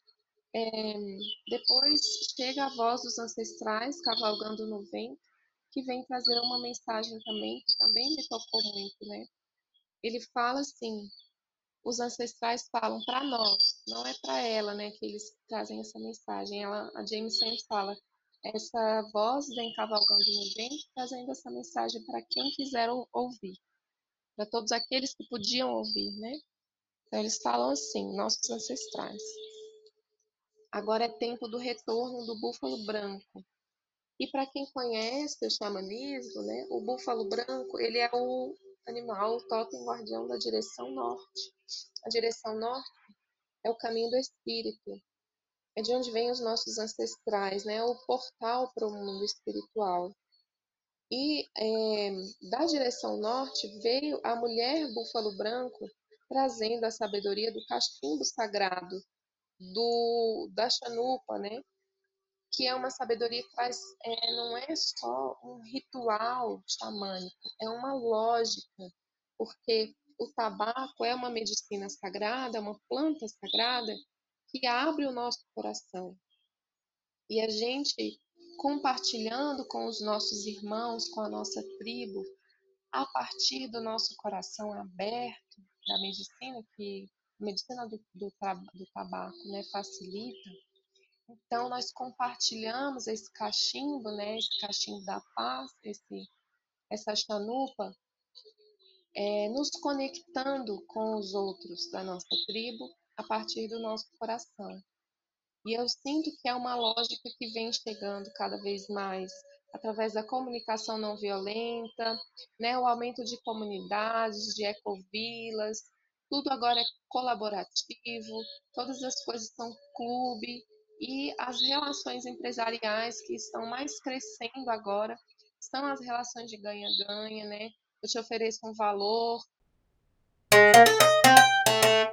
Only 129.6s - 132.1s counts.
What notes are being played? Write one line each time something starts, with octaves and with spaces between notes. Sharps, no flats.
G#3
A#3
A4
D#5
C4
G5
A3
A3